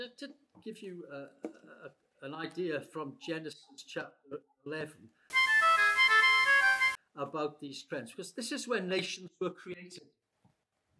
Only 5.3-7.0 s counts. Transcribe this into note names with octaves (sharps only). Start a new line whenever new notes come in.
C6
A5
E5
G#4
C6
A4
C6
C#5
G5
C6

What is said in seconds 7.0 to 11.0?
about these trends, because this is when nations were created.